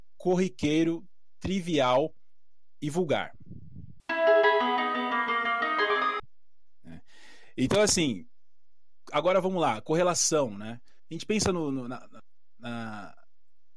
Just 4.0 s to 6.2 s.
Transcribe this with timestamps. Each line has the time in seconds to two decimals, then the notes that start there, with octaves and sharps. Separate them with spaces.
4.09 E4
4.27 G#4
4.43 G#4 B5
4.60 B3
4.78 D#4
4.95 B3
5.11 A#3
5.28 A#3
5.45 A#3
5.62 D#4
5.78 G#4 C6
5.90 D6
5.96 C4
6.02 D#6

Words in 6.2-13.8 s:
Né? Então, assim, agora vamos lá, correlação, né? A gente pensa no, no, na, na,